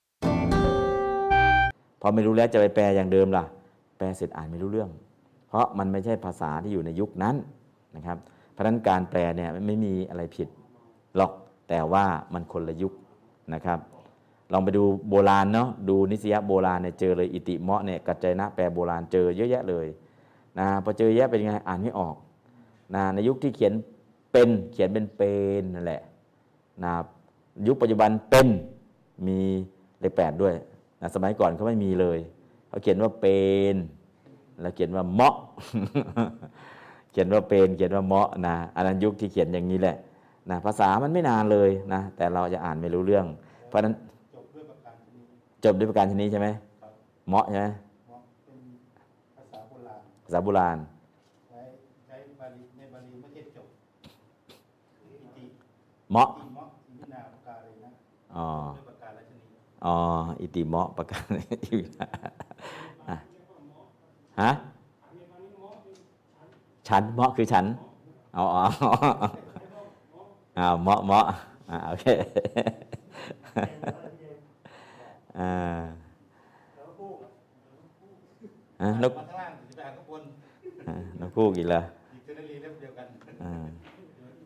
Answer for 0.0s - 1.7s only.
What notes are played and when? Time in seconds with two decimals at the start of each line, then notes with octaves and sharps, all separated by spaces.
0.22 A1 F2 A#2 A3 B3 D4
0.51 E3 G3 G4
0.64 A#3 C5 C#5
1.31 B1 D#4 G5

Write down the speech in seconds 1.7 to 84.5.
พอไม่รู้แล้วจะไปแปลอย่างเดิมล่ะแปลเสร็จอ่านไม่รู้เรื่องเพราะมันไม่ใช่ภาษาที่อยู่ในยุคนั้นนะครับเพราะนั้นการแปลเนี่ยไม่มีอะไรผิดหรอกแต่ว่ามันคนละยุคนะครับลองไปดูโบราณเนาะดูนิสยโบราณเนี่ยเจอเลยอิติเมาะเนี่ยกัจจนะแปลโบราณเจอเยอะแยะเลยนะพอเจอเยอะเป็นยังไงอ่านไม่ออกนะในยุคที่เขียนเป็นเขียนเป็นเป็นนั่นแหละนะยุคปัจจุบันเป็นมีเลขแปดด้วยนะสมัยก่อนเขาไม่มีเลยเขาเขียนว่าเป็นแล้วเขียนว่าเมาะเขียนว่าเป็นเขียนว่าเมาะนะอันนั้นยุคที่เขียนอย่างนี้แหละนะภาษามันไม่นานเลยนะแต่เราจะอ่านไม่รู้เรื่องเพราะฉะนั้นจบด้วยประการชนิดจบด้วยประการชนี้ใช่ไหมครับเมาะใช่ไหมเหมาะเป็นภาษาโบราณภาษาโบราณใช้ใช้บาลีในบาลีไม่ใช่จบอิติเมาะอิเหมาะอิมินาประการเลยนะอ๋อด้วยประการละชนิดอ๋ออิติเมาะประการอะฮะฉันเมาะคือฉันอ๋ออ๋ออ้าวเมาะเมาะอ่าโอเคอ่าฮะนกมาข้างล่างจะไปอ่านข้างบนอ่านกพูกอีกแล้วดิกชันนารีเล่มเดียวกันอ่า